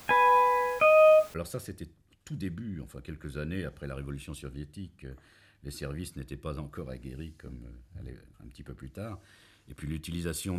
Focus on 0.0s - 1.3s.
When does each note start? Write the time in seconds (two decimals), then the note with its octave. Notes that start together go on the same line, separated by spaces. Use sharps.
0.09 B4 G#5
0.81 D#5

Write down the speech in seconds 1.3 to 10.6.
alors ça, c'était tout début, enfin quelques années après la révolution soviétique. Les services n'étaient pas encore aguerris comme euh, allez, un petit peu plus tard. Et puis l'utilisation